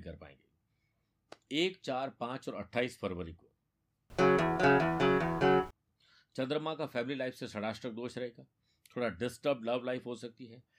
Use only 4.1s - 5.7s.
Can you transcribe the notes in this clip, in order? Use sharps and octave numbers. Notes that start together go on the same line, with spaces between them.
C#3 F#3
E2
C#3 F#3
E2
C#3 F#3
E2
C#3 F#3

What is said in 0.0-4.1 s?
कर पाएँगे। एक, चार, पाँच और अट्ठाईस फरवरी को